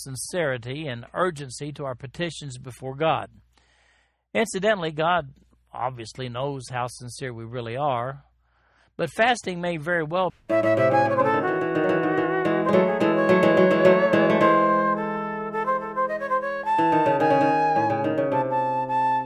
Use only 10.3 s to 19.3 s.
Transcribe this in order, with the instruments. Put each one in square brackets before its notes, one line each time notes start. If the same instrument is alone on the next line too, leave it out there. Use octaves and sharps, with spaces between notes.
[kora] A2 [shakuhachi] E5
[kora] A2 [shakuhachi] E5
[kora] C3 [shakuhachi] E5
[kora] A2 [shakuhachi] G#5
[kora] C3 [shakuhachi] C#5
[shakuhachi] C5
[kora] C#3 [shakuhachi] A4
[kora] D#3
[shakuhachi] F#4
[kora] E3
E3
D#3
F#3
E3
D#3
E3
E3 G#3
[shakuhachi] C5
[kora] F#3 G#3 A3 [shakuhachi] A4
[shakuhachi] G#4
[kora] E3 G#3 [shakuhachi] A4
[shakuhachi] C#5
[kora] F#3 A3
E3 G#3
F#3
E3 G#3
F#3 A3
E3 G#3
A3
[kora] E3 G#3 [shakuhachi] C5
[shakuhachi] A4
A4
C5
A4
C5
D#5
C#5
C5
C#5
A5
[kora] E3
D#3
C#3
[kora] D#3 [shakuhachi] G#5
[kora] C#3
D#3
A2
C#3
D#3
C#3
[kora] C3 [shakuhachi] A5
[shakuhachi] A5
A5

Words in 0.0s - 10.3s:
sincerity and urgency to our petitions before God. Incidentally, God obviously knows how sincere we really are, but fasting may very well